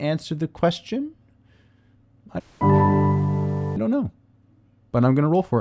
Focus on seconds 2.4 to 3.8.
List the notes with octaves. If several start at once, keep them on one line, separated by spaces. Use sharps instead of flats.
G2 D3 G3 B5
A5
B5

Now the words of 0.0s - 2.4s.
answer the question. I